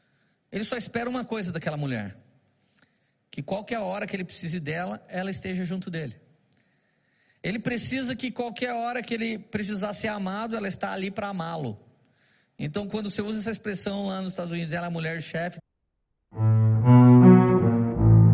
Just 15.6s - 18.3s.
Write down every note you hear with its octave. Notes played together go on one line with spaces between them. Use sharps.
A2
B2
F#3
A#2
A1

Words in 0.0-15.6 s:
ele só espera uma coisa daquela mulher: que qualquer hora que ele precise dela, ela esteja junto dele. Ele precisa que qualquer hora que ele precisar ser amado, ela está ali para amá-lo. Então, quando você usa essa expressão lá nos Estados Unidos, ela é a mulher chefe,